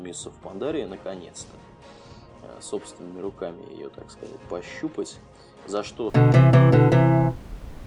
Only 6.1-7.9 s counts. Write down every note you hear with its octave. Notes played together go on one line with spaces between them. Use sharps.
B2 D3
C3 E3
C3 E3
B2 D3
C3 E3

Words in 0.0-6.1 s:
Miss of Pandaria наконец-то. Э, собственными руками ее, так сказать, пощупать. За что,